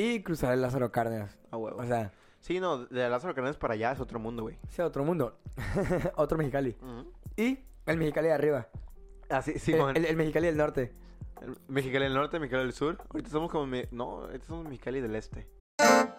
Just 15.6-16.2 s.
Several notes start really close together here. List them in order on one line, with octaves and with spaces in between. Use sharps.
D4 A#3 A4 C4